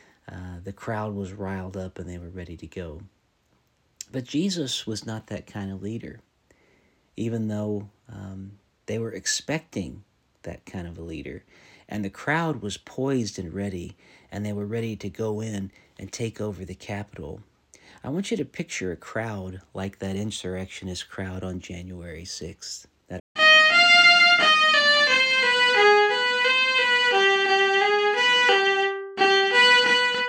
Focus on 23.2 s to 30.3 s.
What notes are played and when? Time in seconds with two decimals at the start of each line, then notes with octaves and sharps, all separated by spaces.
23.37 D#5
23.72 F5
24.40 D#5
24.74 D5
25.09 C5
25.43 B4
25.76 G#4
26.11 B4
26.44 C5
26.78 B4
27.13 G4
27.47 G4
27.81 G#4
28.15 B4
28.49 G4
29.18 G4
29.52 B4
29.86 B4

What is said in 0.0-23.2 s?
uh, the crowd was riled up and they were ready to go. But Jesus was not that kind of leader, even though um, they were expecting that kind of a leader. And the crowd was poised and ready, and they were ready to go in and take over the Capitol. I want you to picture a crowd like that insurrectionist crowd on January 6th at